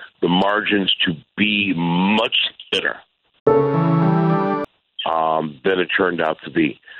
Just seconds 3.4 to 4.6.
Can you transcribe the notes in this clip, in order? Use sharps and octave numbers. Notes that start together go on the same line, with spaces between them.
C#3 A4
E3
G3
D4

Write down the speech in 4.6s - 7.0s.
um, than it turned out to be,